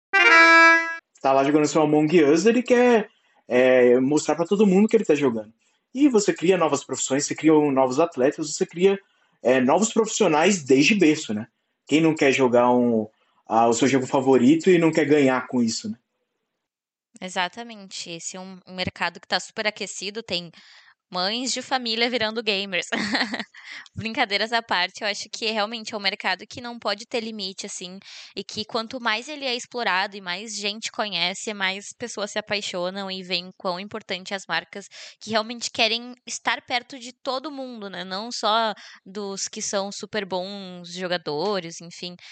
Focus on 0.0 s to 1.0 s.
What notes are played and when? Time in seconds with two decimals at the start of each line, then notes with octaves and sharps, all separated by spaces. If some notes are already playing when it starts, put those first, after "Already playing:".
0.14 G4
0.19 F4
0.24 A#4
0.29 E4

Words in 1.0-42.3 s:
tá lá jogando seu Among Us, ele quer é, mostrar para todo mundo que ele tá jogando. E você cria novas profissões, você cria novos atletas, você cria é, novos profissionais desde berço, né? Quem não quer jogar um, o seu jogo favorito e não quer ganhar com isso, né? Exatamente. Esse é um, um mercado que está super aquecido, tem mães de família virando gamers. Brincadeiras à parte, eu acho que realmente é um mercado que não pode ter limite, assim, e que quanto mais ele é explorado e mais gente conhece, mais pessoas se apaixonam e veem quão importante as marcas que realmente querem estar perto de todo mundo, né? Não só dos que são super bons jogadores, enfim.